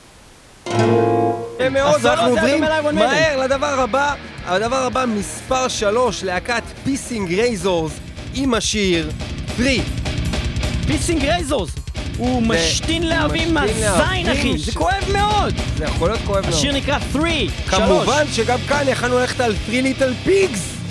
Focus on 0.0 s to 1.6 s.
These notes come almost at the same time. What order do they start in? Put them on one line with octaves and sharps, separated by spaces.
F3 A2 C#4 A3 A#3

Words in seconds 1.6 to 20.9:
יפה מאוד, זה היה עוברים. מהר לדבר הבא. הדבר הבא, מספר 3, להקת Pissing Razors עם השיר 3. Pissing Razors. הוא משתין להבים מהזין, אחי. זה כואב מאוד. זה יכול להיות כואב מאוד. השיר נקרא 3, 3. כמובן שגם כאן יכלנו ללכת על 3 Little Pigs.